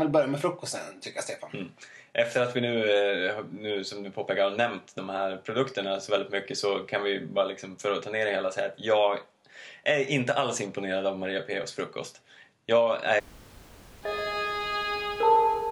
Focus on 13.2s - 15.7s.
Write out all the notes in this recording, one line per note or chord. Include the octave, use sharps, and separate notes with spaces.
G#4 D#5
A#4 A5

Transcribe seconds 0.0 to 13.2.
väl börja med frukosten tycker jag Stefan. Mm. Efter att vi nu, eh, nu som du påpekar, har nämnt de här produkterna så väldigt mycket så kan vi bara liksom, för att ta ner det hela säga att jag är inte alls imponerad av Maria PHs frukost. Jag är